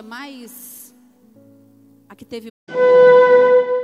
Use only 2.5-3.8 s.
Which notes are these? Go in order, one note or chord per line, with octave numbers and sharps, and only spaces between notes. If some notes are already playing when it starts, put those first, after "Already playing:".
B4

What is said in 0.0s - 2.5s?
mais, a que teve